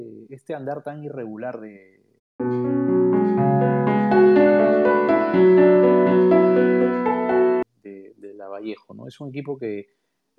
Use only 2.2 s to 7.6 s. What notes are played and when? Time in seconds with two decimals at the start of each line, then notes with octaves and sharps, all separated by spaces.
2.40 B2
2.64 C#4
2.88 F#3
3.13 G#3
3.37 C#3
3.61 B3
3.87 G#3
4.11 F#4
4.36 D4
4.59 A3
4.85 B4
5.09 E4
5.34 F#3
5.57 D4
5.83 B3
6.07 F#3
6.31 E4
6.56 B3
6.81 B3
7.06 A4
7.29 F#4